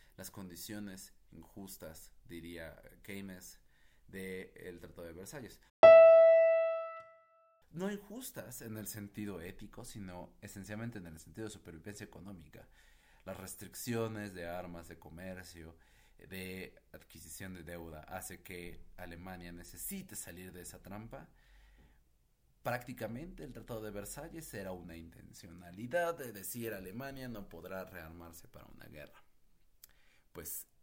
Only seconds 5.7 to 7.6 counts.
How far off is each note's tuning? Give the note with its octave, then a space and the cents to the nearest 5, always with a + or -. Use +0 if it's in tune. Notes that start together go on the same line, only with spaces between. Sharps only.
E5 -10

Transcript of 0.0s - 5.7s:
las condiciones injustas, diría Keynes, del Tratado de Versalles.